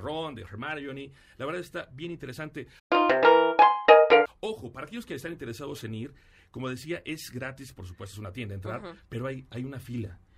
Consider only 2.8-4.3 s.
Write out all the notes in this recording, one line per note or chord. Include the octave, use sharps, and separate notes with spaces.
D#4 F4
C3
E3 A#4
G#5 C6
A#4 D#5 G#5
D3 A#4 F5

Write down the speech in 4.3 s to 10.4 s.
Ojo, para aquellos que están interesados en ir, como decía, es gratis, por supuesto, es una tienda entrar, pero hay, hay una fila.